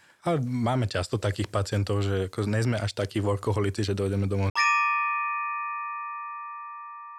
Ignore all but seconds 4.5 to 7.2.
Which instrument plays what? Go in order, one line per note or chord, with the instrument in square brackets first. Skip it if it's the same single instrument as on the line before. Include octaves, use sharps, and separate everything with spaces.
[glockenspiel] A#5 D6 A6 A#6 D7 D#7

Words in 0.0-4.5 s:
Ale máme často takých pacientov, že ako nie sme až takí workoholici, že dojdeme domov